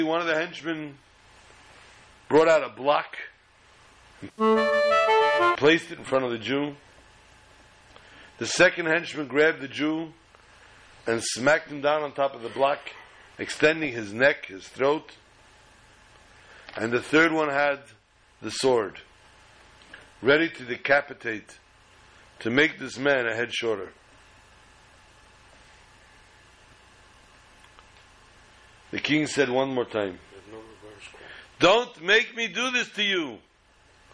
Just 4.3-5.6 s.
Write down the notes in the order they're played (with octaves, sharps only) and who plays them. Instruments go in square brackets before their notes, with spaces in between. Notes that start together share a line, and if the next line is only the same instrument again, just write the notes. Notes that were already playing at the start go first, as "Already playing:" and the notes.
[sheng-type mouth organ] A3
D5
D5
E5
A4
D5
F4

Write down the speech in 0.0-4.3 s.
one of the henchmen brought out a block and